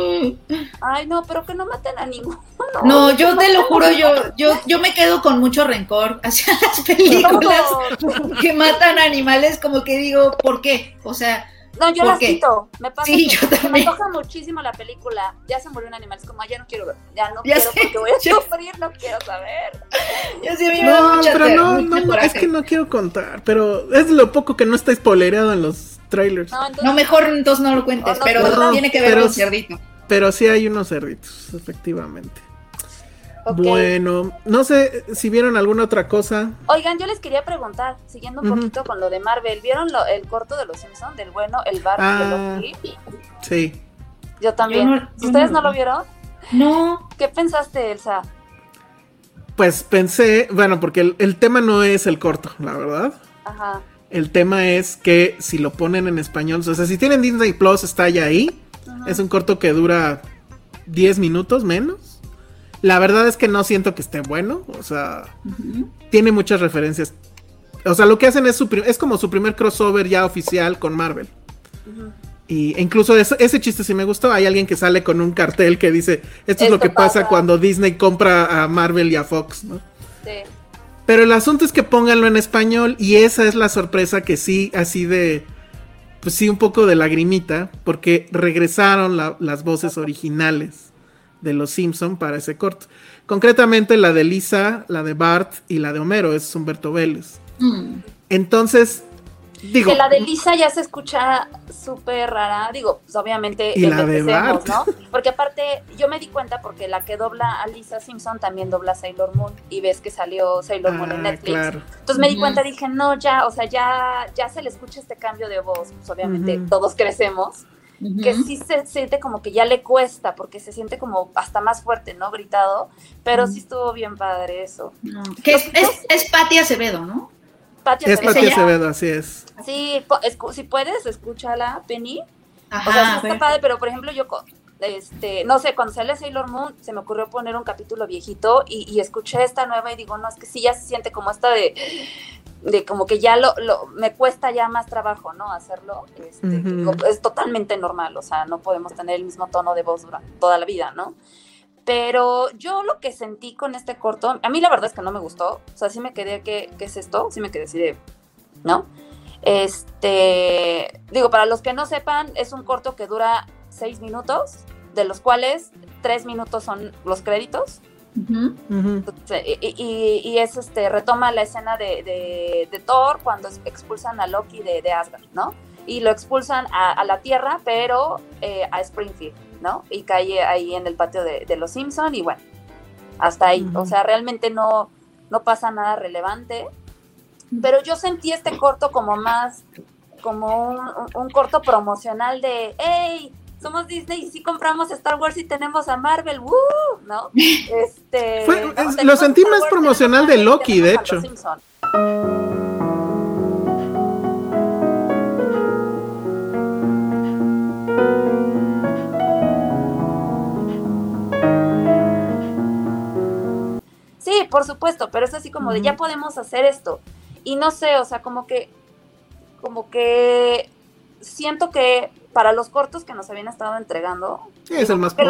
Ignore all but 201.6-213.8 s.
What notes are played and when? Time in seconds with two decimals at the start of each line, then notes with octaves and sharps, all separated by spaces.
201.83 E6
201.94 G#3 D#5 D#6
202.23 F#2
202.52 F#2
202.80 E3
203.09 G#3
203.37 F#2
203.66 B2 F#4 F#5
203.95 G#3 F#4 F#5
204.24 B2 F#4 F#5
204.52 G#3 E4 E5
204.81 B2 D#4 D#5
205.10 G#3 C#4 C#5
205.38 A#3 B4
205.46 A#4
205.54 G#4
205.62 A#4
205.68 A#2
205.96 A#2
206.25 F#3
206.54 A#3
206.82 A#2
207.11 A#3
207.40 A#2
207.69 A#2
207.88 A#4
207.97 F#3 B3 B4
208.26 A#3
208.55 A#2
208.84 E3 C#4 C#5
209.12 A#3 E5
209.20 F#5
209.27 E4 E5
209.41 E2 D#4 D#5
209.70 C#3
209.99 E3
210.27 A#3
210.56 G#3
210.85 G#2
211.14 G#2
211.32 C#5
211.42 D#3 D#4 D#5
211.71 G#3
211.85 E4 E5
212.00 G#2
212.28 A#3
212.57 A#2
212.86 A#2
213.15 F#3
213.44 A#3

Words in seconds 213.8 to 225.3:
Sí, por supuesto, pero es así como de ya podemos hacer esto. Y no sé, o sea, como que, como que siento que para los cortos que nos habían estado entregando, Sí, es el más el